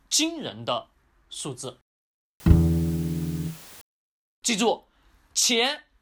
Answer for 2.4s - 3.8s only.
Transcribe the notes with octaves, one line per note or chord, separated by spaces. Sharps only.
E2 D3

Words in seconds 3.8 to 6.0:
记住，钱